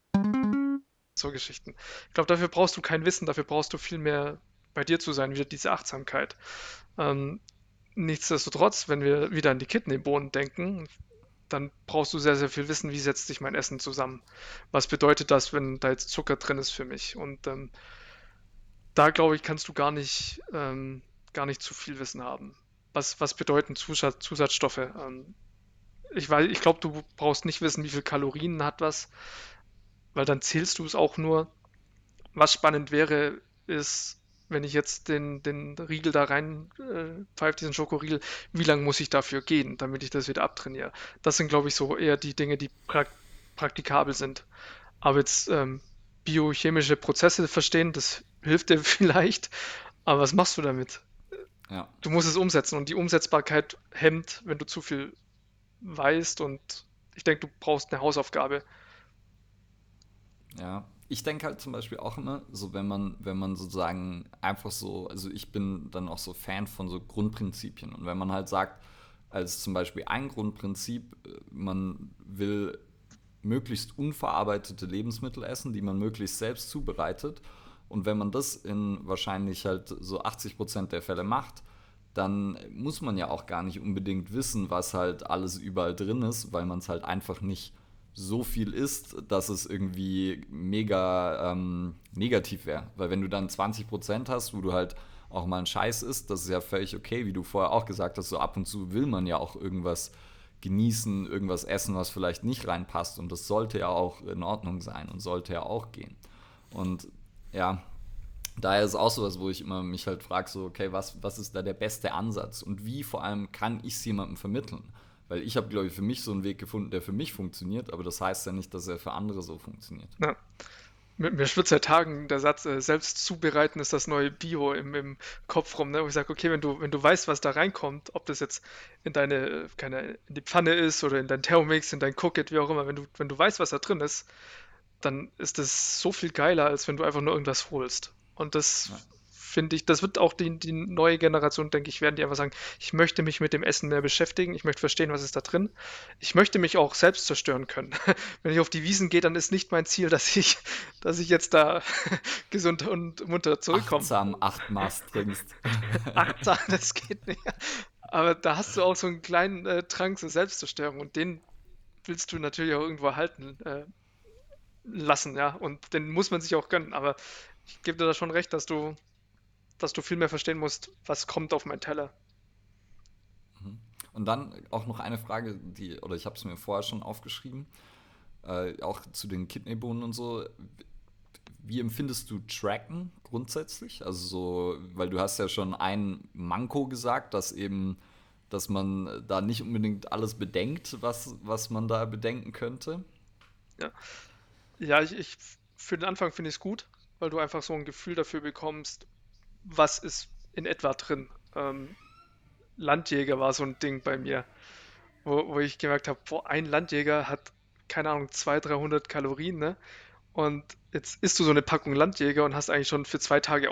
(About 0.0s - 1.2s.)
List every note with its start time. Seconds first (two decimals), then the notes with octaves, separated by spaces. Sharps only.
0.14 G3
0.24 G#3
0.34 C4
0.43 G#3
0.53 C#4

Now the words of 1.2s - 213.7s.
so Geschichten. Ich glaube, dafür brauchst du kein Wissen, dafür brauchst du viel mehr bei dir zu sein, wieder diese Achtsamkeit. Ähm, nichtsdestotrotz, wenn wir wieder an die Kidneybohnen denken, dann brauchst du sehr, sehr viel Wissen, wie setzt sich mein Essen zusammen. Was bedeutet das, wenn da jetzt Zucker drin ist für mich? Und ähm, da glaube ich, kannst du gar nicht, ähm, gar nicht zu viel Wissen haben. Was, was bedeuten Zusatz, Zusatzstoffe? Ähm, ich ich glaube, du brauchst nicht wissen, wie viel Kalorien hat was, weil dann zählst du es auch nur. Was spannend wäre, ist, wenn ich jetzt den, den Riegel da rein äh, pfeife, diesen Schokoriegel, wie lange muss ich dafür gehen, damit ich das wieder abtrainiere? Das sind, glaube ich, so eher die Dinge, die prak praktikabel sind. Aber jetzt ähm, biochemische Prozesse verstehen, das hilft dir vielleicht, aber was machst du damit? Ja. Du musst es umsetzen und die Umsetzbarkeit hemmt, wenn du zu viel weißt und ich denke, du brauchst eine Hausaufgabe. Ja, ich denke halt zum Beispiel auch immer, so wenn man, wenn man sozusagen einfach so, also ich bin dann auch so Fan von so Grundprinzipien. Und wenn man halt sagt, als zum Beispiel ein Grundprinzip, äh, man will möglichst unverarbeitete Lebensmittel essen, die man möglichst selbst zubereitet. Und wenn man das in wahrscheinlich halt so 80 Prozent der Fälle macht, dann muss man ja auch gar nicht unbedingt wissen, was halt alles überall drin ist, weil man es halt einfach nicht so viel isst, dass es irgendwie mega ähm, negativ wäre. Weil wenn du dann 20% hast, wo du halt auch mal einen Scheiß isst, das ist ja völlig okay, wie du vorher auch gesagt hast, so ab und zu will man ja auch irgendwas genießen, irgendwas essen, was vielleicht nicht reinpasst und das sollte ja auch in Ordnung sein und sollte ja auch gehen. Und ja, daher ist auch sowas, wo ich immer mich halt frage, so, okay, was, was ist da der beste Ansatz und wie vor allem kann ich es jemandem vermitteln? Weil ich habe, glaube ich, für mich so einen Weg gefunden, der für mich funktioniert, aber das heißt ja nicht, dass er für andere so funktioniert. Ja. Mir, schwirrt seit Tagen der Satz, äh, selbst zubereiten ist das neue Bio im, im Kopf rum, ne? wo ich sage, okay, wenn du, wenn du weißt, was da reinkommt, ob das jetzt in deine, keine, in die Pfanne ist oder in dein Thermomix, in dein Cookit, wie auch immer, wenn du, wenn du weißt, was da drin ist, dann ist das so viel geiler, als wenn du einfach nur irgendwas holst. Und das ja finde ich, das wird auch die, die neue Generation, denke ich, werden die einfach sagen, ich möchte mich mit dem Essen mehr beschäftigen, ich möchte verstehen, was ist da drin. Ich möchte mich auch selbst zerstören können. Wenn ich auf die Wiesen gehe, dann ist nicht mein Ziel, dass ich, dass ich jetzt da gesund und munter zurückkomme. Achtsam acht Maß trinkst. Achtsam, das geht nicht. Aber da hast du auch so einen kleinen äh, Drang zur Selbstzerstörung und den willst du natürlich auch irgendwo halten äh, lassen, ja. Und den muss man sich auch gönnen. Aber ich gebe dir da schon recht, dass du dass du viel mehr verstehen musst, was kommt auf meinen Teller. Und dann auch noch eine Frage, die, oder ich habe es mir vorher schon aufgeschrieben, äh, auch zu den Kidneybohnen und so. Wie empfindest du Tracken grundsätzlich? Also so, weil du hast ja schon ein Manko gesagt, dass eben, dass man da nicht unbedingt alles bedenkt, was, was man da bedenken könnte. Ja, ja ich, ich für den Anfang finde ich es gut, weil du einfach so ein Gefühl dafür bekommst, was ist in etwa drin. Ähm, Landjäger war so ein Ding bei mir, wo, wo ich gemerkt habe, boah, ein Landjäger hat, keine Ahnung, 200, 300 Kalorien, ne? Und jetzt isst du so eine Packung Landjäger und hast eigentlich schon für zwei Tage